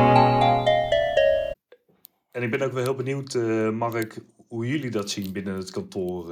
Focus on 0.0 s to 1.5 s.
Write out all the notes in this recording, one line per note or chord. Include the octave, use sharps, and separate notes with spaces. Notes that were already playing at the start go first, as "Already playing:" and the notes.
Already playing: B2 G#3 C#4
G5 A5
F5 G5
D#5 F5
D5 E5
C#5 D#5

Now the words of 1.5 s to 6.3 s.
En ik ben ook wel heel benieuwd, uh, Mark, hoe jullie dat zien binnen het kantoor.